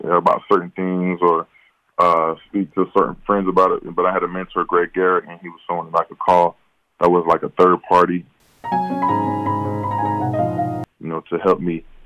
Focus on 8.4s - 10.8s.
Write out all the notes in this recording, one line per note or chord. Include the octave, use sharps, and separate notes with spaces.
A#5
F#3 G#5
C#4
B5
G#2 A#5
C#4
G#2 B5
G#2
G#2 B5
A#5
G#5
G#2 A#5
B1 F#5
D#5
F3 F5
B1 F5